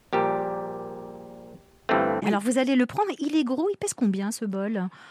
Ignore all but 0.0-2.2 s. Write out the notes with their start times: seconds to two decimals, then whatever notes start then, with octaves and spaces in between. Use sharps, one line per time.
0.13 A#1 A#2 G3 G4
1.89 G1 G2 E3 A3 C4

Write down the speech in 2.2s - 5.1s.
Oui. Alors vous allez le prendre, il est gros, il pèse combien ce bol?